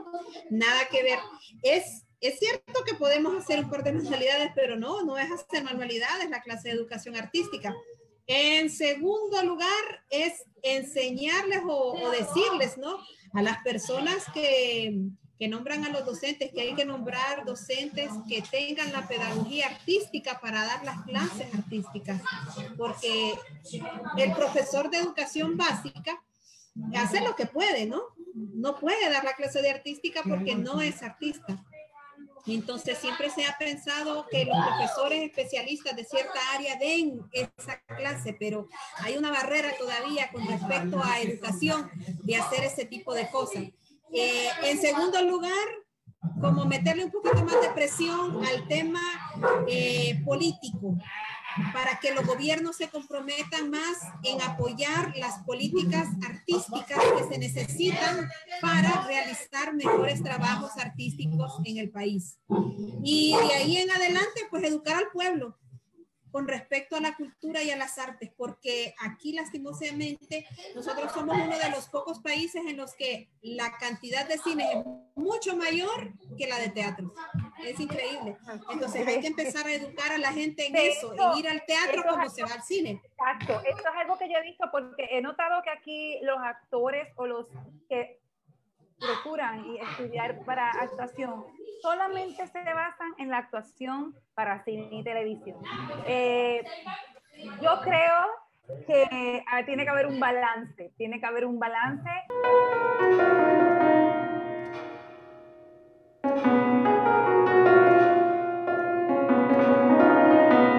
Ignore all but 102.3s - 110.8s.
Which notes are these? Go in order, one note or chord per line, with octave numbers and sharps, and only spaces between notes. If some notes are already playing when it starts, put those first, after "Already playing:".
Already playing: B4
B4
A#4
F#4
F4
D#4
F4
D#4
C#4
B3
G#4
A#4
F#4
F#4
F4
F4
F4
C#4
B3
C#4
B3
C#4
D#4
F4
D#4
D#4
B3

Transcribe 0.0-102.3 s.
nada que ver. Es, es cierto que podemos hacer un par de manualidades, pero no, no es hacer manualidades la clase de educación artística. En segundo lugar, es enseñarles o decirles, ¿no? A las personas que, que nombran a los docentes, que hay que nombrar docentes que tengan la pedagogía artística para dar las clases artísticas, porque el profesor de educación básica hace lo que puede, ¿no? No puede dar la clase de artística porque no es artista. Entonces siempre se ha pensado que los profesores especialistas de cierta área den esa clase, pero hay una barrera todavía con respecto a educación de hacer ese tipo de cosas. Eh, en segundo lugar, como meterle un poquito más de presión al tema eh, político para que los gobiernos se comprometan más en apoyar las políticas artísticas que se necesitan para realizar mejores trabajos artísticos en el país. Y de ahí en adelante, pues educar al pueblo con respecto a la cultura y a las artes, porque aquí lastimosamente nosotros somos uno de los pocos países en los que la cantidad de cine es mucho mayor que la de teatro. Es increíble. Entonces hay que empezar a educar a la gente en De eso, hecho, en ir al teatro como se va al cine. Exacto, esto es algo que yo he visto porque he notado que aquí los actores o los que procuran y estudiar para actuación solamente se basan en la actuación para cine y televisión. Eh, yo creo que ah, tiene que haber un balance, tiene que haber un balance